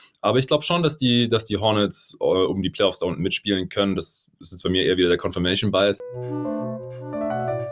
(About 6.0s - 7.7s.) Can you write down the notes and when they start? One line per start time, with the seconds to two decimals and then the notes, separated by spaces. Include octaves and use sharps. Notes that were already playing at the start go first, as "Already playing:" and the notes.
Already playing: B4
6.10 B2
6.27 D4
6.44 A3 C5
6.61 B2
6.78 B2
6.96 D4
7.12 A3 D5
7.21 E5
7.29 B2 F#5
7.39 E5
7.47 A2 D5